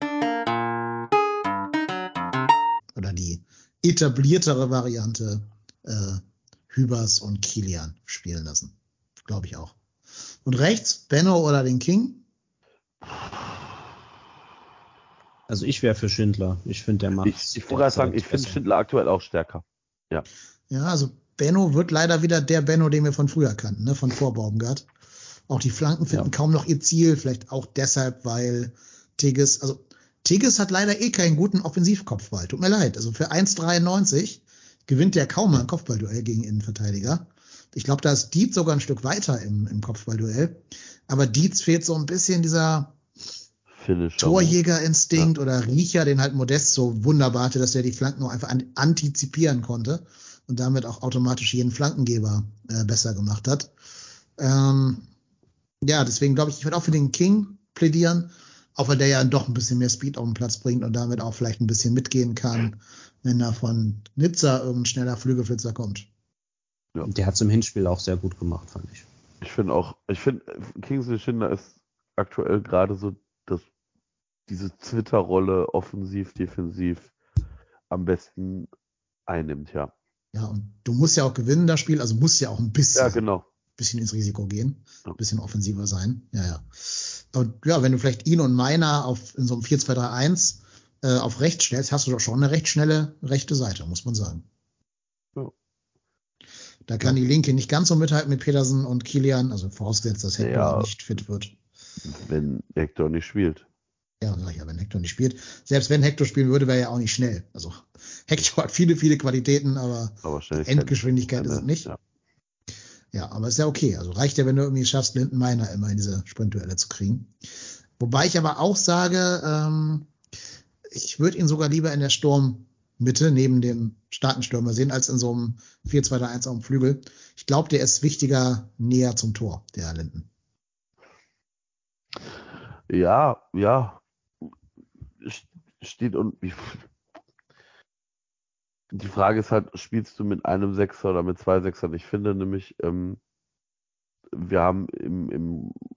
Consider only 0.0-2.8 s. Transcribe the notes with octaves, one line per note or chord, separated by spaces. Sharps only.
D4
A#3
A#2
G#4
G2
D#4
F#3
F2
C3
A#5